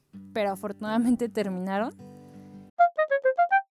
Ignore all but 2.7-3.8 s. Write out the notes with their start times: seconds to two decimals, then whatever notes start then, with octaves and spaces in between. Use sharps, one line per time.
2.80 F5
2.98 D#5
3.11 C#5
3.25 C5
3.38 F5
3.52 G5